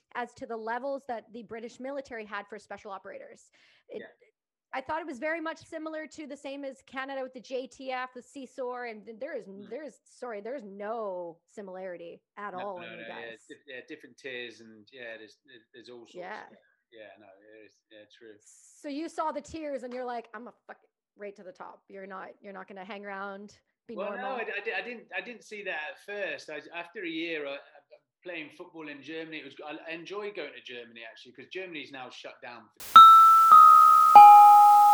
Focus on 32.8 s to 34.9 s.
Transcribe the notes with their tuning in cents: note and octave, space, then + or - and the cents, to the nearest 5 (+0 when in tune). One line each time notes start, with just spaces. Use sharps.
E6 +10
D#6 +15
G#5 -10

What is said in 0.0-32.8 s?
as to the levels that the British military had for special operators. It, yeah. I thought it was very much similar to the same as Canada with the JTF, the CSOR, and there is mm. there's sorry, there's no similarity at no, all. No, no, yeah, yeah, different tiers and yeah, there's there's all sorts. Yeah, yeah, no, it's yeah, true. So you saw the tiers and you're like, I'm a fuck right to the top. You're not you're not going to hang around. Be well, normal. no, I, I, I, didn't I didn't see that at first. I, after a year, I, playing football in Germany. It was I enjoy going to Germany actually because Germany is now shut down for